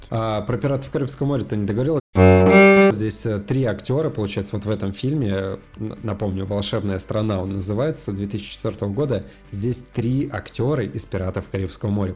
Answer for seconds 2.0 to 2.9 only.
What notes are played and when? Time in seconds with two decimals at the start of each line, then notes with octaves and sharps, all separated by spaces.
2.17 F#2
2.49 G3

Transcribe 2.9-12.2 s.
Здесь э, три актера, получается, вот в этом фильме. Напомню, «Волшебная страна» он называется, 2004 года. Здесь три актера из «Пиратов Карибского моря».